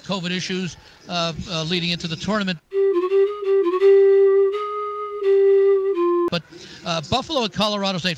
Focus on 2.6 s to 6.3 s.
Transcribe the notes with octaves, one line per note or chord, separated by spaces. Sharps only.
G4
F4
F#4
G4
G#4
G4
F4
F#4
G4
G#4
G4
F4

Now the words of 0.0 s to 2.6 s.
COVID issues uh, uh, leading into the tournament.